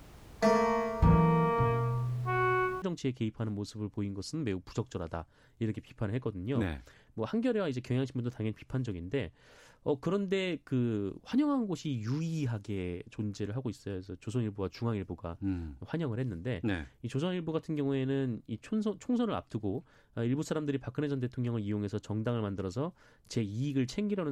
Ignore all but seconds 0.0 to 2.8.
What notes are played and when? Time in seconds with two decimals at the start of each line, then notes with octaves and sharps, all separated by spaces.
0.43 A3 A#3
1.02 E3 F#3 A#3
1.58 B2
2.27 F#4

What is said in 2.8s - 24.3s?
정치에 개입하는 모습을 보인 것은 매우 부적절하다 이렇게 비판을 했거든요. 네. 뭐 한겨레와 이제 경향신문도 당연히 비판적인데 어 그런데 그 환영한 곳이 유의하게 존재를 하고 있어요. 그래서 조선일보와 중앙일보가 음. 환영을 했는데 네. 이 조선일보 같은 경우에는 이 총선 총선을 앞두고 아, 일부 사람들이 박근혜 전 대통령을 이용해서 정당을 만들어서 제 이익을 챙기려는